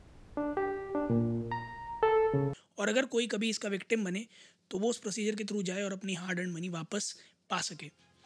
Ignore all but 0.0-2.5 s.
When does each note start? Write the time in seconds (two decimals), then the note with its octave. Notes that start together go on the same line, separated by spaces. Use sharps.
0.37 D4
0.57 G4
0.95 D4
1.10 A#2
1.52 A#5
2.03 A4
2.34 C#3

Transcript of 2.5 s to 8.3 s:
और अगर कोई कभी इसका विक्टिम बने तो वो उस प्रोसीजर के थ्रू जाए और अपनी हार्ड एंड मनी वापस पा सके।